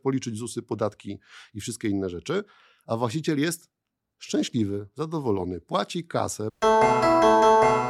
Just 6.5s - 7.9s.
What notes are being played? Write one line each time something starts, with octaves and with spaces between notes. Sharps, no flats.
A3
B2
E4
A3
A3
B2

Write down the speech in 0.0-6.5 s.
policzyć ZUSy, podatki i wszystkie inne rzeczy, a właściciel jest szczęśliwy, zadowolony, płaci kasę,